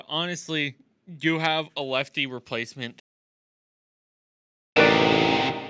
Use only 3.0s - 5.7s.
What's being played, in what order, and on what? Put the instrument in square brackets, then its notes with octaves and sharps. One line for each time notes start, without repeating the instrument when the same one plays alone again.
[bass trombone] A1 [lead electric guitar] D2 C3 [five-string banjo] D#3 B4 D5